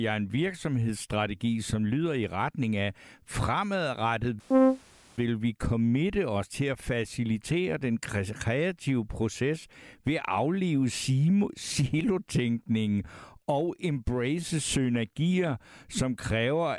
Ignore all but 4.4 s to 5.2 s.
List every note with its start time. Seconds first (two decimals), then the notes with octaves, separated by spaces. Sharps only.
4.51 C4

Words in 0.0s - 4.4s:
jeg en virksomhedsstrategi, som lyder i retning af, fremadrettet